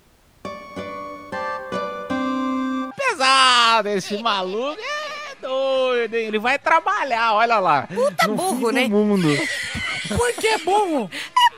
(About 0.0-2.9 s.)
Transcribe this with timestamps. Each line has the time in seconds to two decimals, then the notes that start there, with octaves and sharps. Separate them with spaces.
0.45 D5 C#6
0.76 D4 B4 D5
1.32 G4 C5 D5 A5
1.72 B4 C#5 D5 D6
2.10 C4 D4 C5 D6